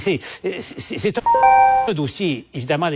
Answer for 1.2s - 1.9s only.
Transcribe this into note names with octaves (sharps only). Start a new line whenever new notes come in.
A#5
C5
G5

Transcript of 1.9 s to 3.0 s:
un dossier, évidemment,